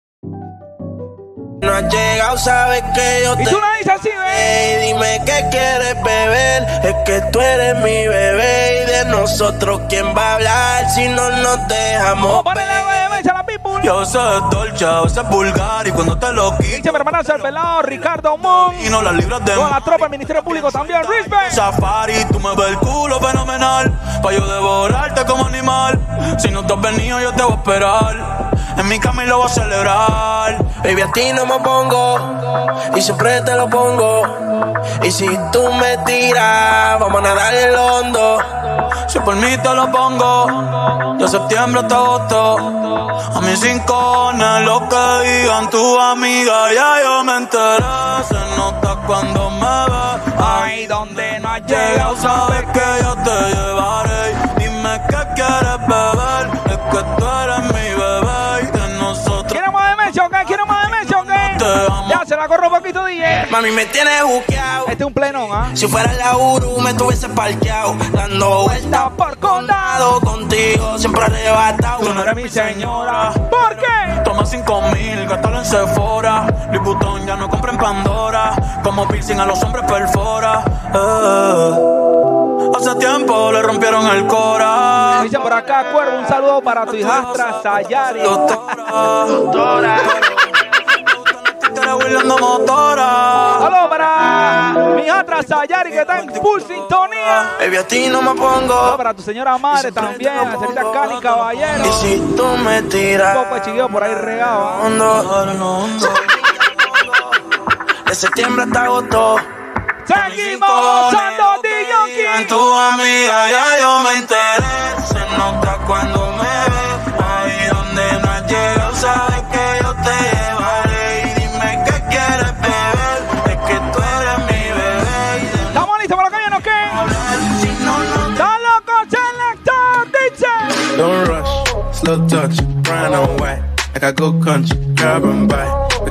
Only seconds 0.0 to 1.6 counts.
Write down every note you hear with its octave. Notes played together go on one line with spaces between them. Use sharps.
G1 G2 E3 G3
G5
F#5
D5
G1 G2 E3 G3 C#5
B4
G4
B1 A2 F#3 C#4 A4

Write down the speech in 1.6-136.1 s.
no has llegado, sabes que yo Y te. tú la dices así, ¿ves? Ey, dime qué quieres beber, es que tú eres mi bebé y de nosotros quién va a hablar si no nos dejamos. a Y a veces es dolce, a veces es vulgar. Y cuando te lo quito, Dice mi el pelado Ricardo Moon. y no las libras de Toda la tropa del Ministerio Público también. Respect. Safari, tú me ves el culo fenomenal. Pa' yo devorarte como animal. Si no te has venido, yo te voy a esperar. En mi cama y lo voy a celebrar. Baby, a ti no me pongo y siempre te lo pongo. Y si tú me tiras, vamos a nadar el hondo. Si por mí te lo pongo, de septiembre hasta agosto. A mis cinco lo que digan tu amiga, ya yo me enteré. Se nota cuando me ves. Ahí donde no ha Llegado, llegado, sabes que yo te llevaré. Te amo. Ya se la corro un poquito, DJ. Mami, me tienes buqueado. Este es un plenón, ¿ah? Si fuera la Uru, me tuviese parqueado. Dando vueltas por condado. contigo, siempre arrebatado. Tú no eres mi señora. ¿Por qué? Toma cinco mil, gástalo en Sephora. Louis Vuitton ya no compra en Pandora. Como piercing a los hombres perfora. Eh. Hace tiempo le rompieron el cora. Dice por acá, Cuervo, un saludo para tu hijastra Sayari. Doctora, doctora. Huirleando motora. Saludos para mi hijastra Sayari que está en full sintonía. Baby, a ti no me pongo. para tu señora madre también, la señorita Cali Caballero. Y si tú me Un tiras, poco de chiquillo por ahí regado. ¿ah? hondo. De septiembre hasta agosto. Seguimos gozando En DJ tu amiga ya yo me enteré. Se nota cuando Don't rush, slow touch, brown and white. Like I go country, grab and buy. We